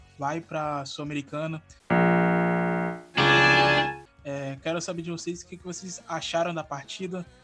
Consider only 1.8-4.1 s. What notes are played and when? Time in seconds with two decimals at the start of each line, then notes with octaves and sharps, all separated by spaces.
1.90 A#1
3.18 C#2 D4 G#5 A5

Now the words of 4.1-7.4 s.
É, quero saber de vocês o que, que vocês acharam da partida.